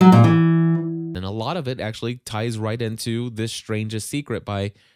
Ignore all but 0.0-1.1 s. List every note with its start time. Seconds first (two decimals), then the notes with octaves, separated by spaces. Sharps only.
0.01 F#3
0.12 A#2
0.24 E3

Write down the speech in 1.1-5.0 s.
And a lot of it actually ties right into This Strangest Secret by